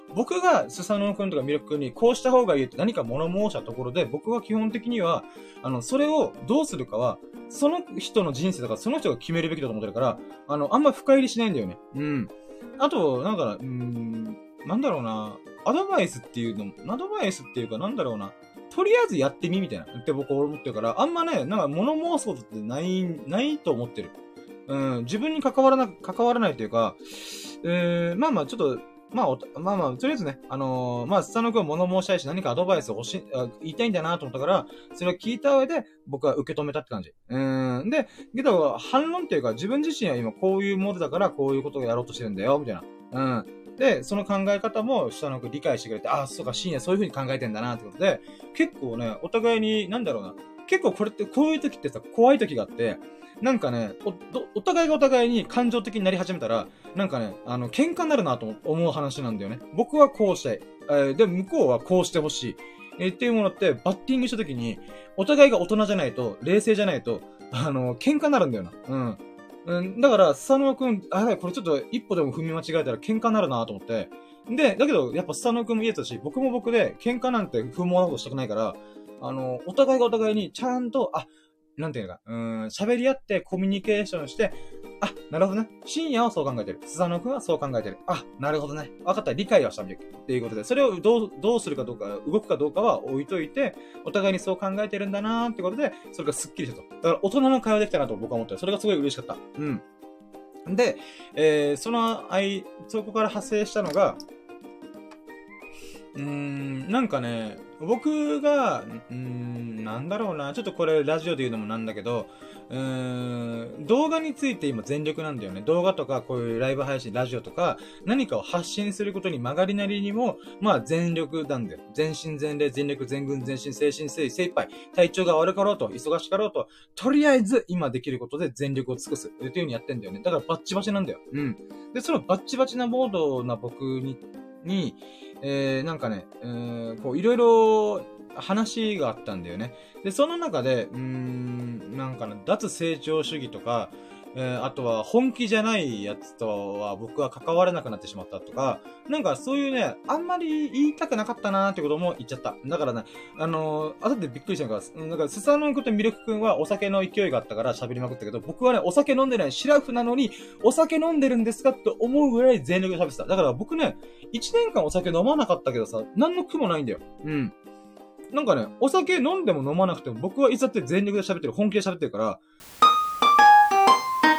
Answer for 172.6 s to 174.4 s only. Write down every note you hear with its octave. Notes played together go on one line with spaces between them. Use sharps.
D#6
D6
G#5
G4
C6
D#4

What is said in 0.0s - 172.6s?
僕がスサノオ君とかミルク君にこうした方がいいって何か物申したところで僕は基本的には、あの、それをどうするかは、その人の人生だからその人が決めるべきだと思ってるから、あの、あんま深入りしないんだよね。うん。あと、なんか、うん、なんだろうな。アドバイスっていうのも、アドバイスっていうかなんだろうな。とりあえずやってみみたいな。って僕は思ってるから、あんまね、なんか物申すことってない、ないと思ってる。うん、自分に関わらな、関わらないというか、えー、まあまあちょっと、まあ、まあまあ、とりあえずね、あのー、まあ、スタノ君は物申したいし、何かアドバイスを欲しい、言いたいんだなと思ったから、それを聞いた上で、僕は受け止めたって感じ。うん。で、けど、反論っていうか、自分自身は今こういうものだから、こういうことをやろうとしてるんだよ、みたいな。うん。で、その考え方も下の子理解してくれて、あ、そうか、深夜そういう風に考えてんだなってことで、結構ね、お互いに、なんだろうな、結構これって、こういう時ってさ、怖い時があって、なんかね、お、お互いがお互いに感情的になり始めたら、なんかね、あの、喧嘩になるなと思う話なんだよね。僕はこうしたい。えー、で、向こうはこうしてほしい。えー、っていうものって、バッティングした時に、お互いが大人じゃないと、冷静じゃないと、あの、喧嘩になるんだよな。うん。うん、だから、スサノオくん、あ、これちょっと一歩でも踏み間違えたら喧嘩になるなと思って。で、だけど、やっぱスサノオくんも言えたし、僕も僕で喧嘩なんて不毛なことしたくないから、あの、お互いがお互いにちゃんと、あ、なんていうか、うん、喋り合ってコミュニケーションして、あ、なるほどね。深夜はそう考えてる。スザノ君はそう考えてる。あ、なるほどね。分かった。理解はしたみたい。っていうことで、それをどう、どうするかどうか、動くかどうかは置いといて、お互いにそう考えてるんだなーってことで、それがスッキリしたと。だから大人の会話できたなと僕は思って。それがすごい嬉しかった。うん。で、えー、その、あい、そこから発生したのが、うーん、なんかね、僕が、うーん、なんだろうな、ちょっとこれラジオで言うのもなんだけど、うーん、動画について今全力なんだよね。動画とかこういうライブ配信、ラジオとか、何かを発信することに曲がりなりにも、まあ全力なんだよ。全身全霊、全力、全軍、全身、精神、精精一杯。体調が悪かろうと、忙しかろうと、とりあえず今できることで全力を尽くす。っていう風にやってんだよね。だからバッチバチなんだよ。うん。で、そのバッチバチなモードな僕に、に、えー、なんかね、えー、こう、いろいろ話があったんだよね。で、その中で、うーん、なんかね、脱成長主義とか、えー、あとは本気じゃないやつとは僕は関われなくなってしまったとか、なんかそういうね、あんまり言いたくなかったなーってことも言っちゃった。だからね、あのー、後でびっくりしたのが、なんか、スサノン君とミルク君はお酒の勢いがあったから喋りまくったけど、僕はね、お酒飲んでないシラフなのに、お酒飲んでるんですかって思うぐらい全力で喋ってた。だから僕ね、1年間お酒飲まなかったけどさ、何の苦もないんだよ。うん。なんかね、お酒飲んでも飲まなくても、僕はいつだって全力で喋ってる、本気で喋ってるから、